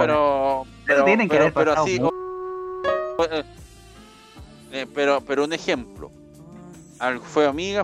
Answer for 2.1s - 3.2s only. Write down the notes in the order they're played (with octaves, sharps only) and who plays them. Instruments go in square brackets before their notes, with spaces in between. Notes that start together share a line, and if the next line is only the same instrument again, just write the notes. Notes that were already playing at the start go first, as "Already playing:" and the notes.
Already playing: [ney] F#4
[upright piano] C#5
D#5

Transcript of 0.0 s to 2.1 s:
pero, Pero pero, tienen que haber pero pasado sí, mucho.